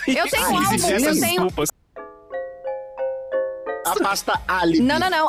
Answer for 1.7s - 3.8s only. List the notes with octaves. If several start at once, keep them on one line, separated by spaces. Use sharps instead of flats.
D#4 G#4 B4 E5
G4 C5 F5
C5 D#5 G#5
C5 E5 G5 A#5
E4 G4 C5 D#5
E4 A4 C#5 F5